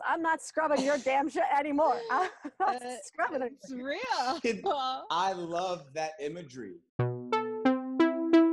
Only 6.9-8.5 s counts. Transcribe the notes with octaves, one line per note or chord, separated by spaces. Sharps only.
B2
A4
C4
E4
E4